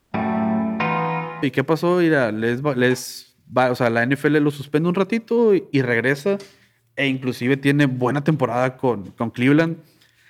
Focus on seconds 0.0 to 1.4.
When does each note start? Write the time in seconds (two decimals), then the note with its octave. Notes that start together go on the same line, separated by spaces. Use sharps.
0.14 F#2 A2 G3 A3
0.80 E3 B3 D#4 F4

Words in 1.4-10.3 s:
¿Y qué pasó? Mira, les, les va, o sea, la NFL lo suspende un ratito y, regresa. E inclusive tiene buena temporada con, con Cleveland.